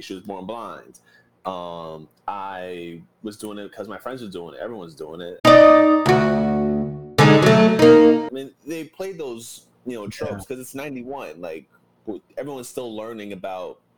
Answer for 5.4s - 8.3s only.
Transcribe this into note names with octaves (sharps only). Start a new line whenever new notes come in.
D#4 D5
D2 F#4
D3 G#3 D#4
F#3 A3
A#3 D#4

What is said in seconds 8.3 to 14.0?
I mean they played those you know tropes because it's 91 like everyone's still learning about